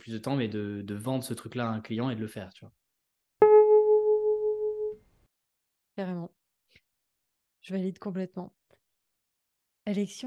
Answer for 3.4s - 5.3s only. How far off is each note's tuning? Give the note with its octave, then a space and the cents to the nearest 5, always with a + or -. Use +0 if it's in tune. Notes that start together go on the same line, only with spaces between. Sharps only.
G#4 +45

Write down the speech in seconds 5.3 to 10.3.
Carrément. Je valide complètement. Alexis,